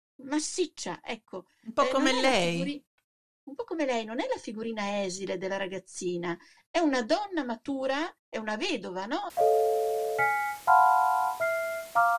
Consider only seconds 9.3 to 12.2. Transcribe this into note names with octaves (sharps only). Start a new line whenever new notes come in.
A4 C#5 D#5 F5
G#5 F6 B6 C#7
F5 F#5 A5 B5 C6 F6
E5 F6 C7
F5 A#5 D6 F6